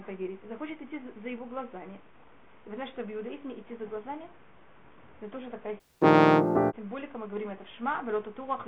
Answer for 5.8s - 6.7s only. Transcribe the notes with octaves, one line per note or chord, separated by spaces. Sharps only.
A#2 D#3 F3 A3 D4 G4
A#2 F3 A3 D4 G4